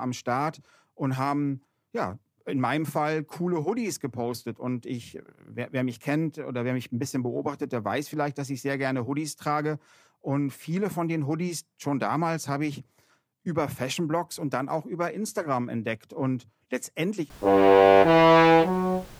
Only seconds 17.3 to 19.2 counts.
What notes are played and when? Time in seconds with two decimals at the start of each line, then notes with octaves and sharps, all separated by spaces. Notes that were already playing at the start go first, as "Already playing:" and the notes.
17.43 G2
18.03 E3
18.64 F#3